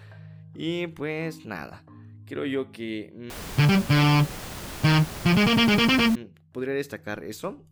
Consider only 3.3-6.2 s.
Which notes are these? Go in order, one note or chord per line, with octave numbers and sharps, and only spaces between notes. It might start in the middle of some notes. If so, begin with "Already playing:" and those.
D3
G3
D3
D#3
F3
G#3
A#3
A#3
G#3
A#3
C4
A#3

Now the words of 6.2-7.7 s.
mm, podría destacar eso.